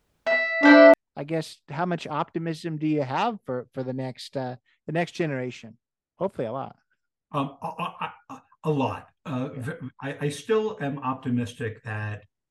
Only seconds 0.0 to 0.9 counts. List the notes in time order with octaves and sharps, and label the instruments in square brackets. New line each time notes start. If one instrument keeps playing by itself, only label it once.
[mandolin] E5
[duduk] D4 [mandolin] E4 C5 E5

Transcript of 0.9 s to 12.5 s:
I guess how much optimism do you have for for the next uh, the next generation? Hopefully, a lot. Um, a, a, a lot. Uh, yeah. I, I still am optimistic that